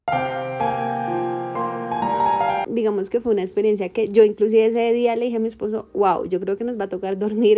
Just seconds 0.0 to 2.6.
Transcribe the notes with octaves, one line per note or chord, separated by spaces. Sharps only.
F5
C3 G5
A#3 G#5
F3
A#3 C6
G#5
G3 A#5
A#5
G#5
F5
G5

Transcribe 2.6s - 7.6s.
digamos que fue una experiencia que yo inclusive ese día le dije a mi esposo, yo creo que nos va a tocar dormir